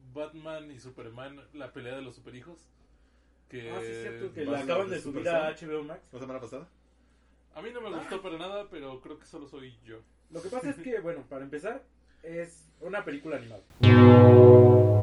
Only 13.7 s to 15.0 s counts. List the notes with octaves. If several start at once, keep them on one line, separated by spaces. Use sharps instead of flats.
G#2 B2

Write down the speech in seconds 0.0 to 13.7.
Batman y Superman, la pelea de los superhijos. Que, Ah, sí, es cierto que ¿Vas la acaban de subir a HBO Max. ¿La semana pasada? A mí no me gustó para nada, pero creo que solo soy yo. Lo que pasa es que, bueno, para empezar, es una película animada.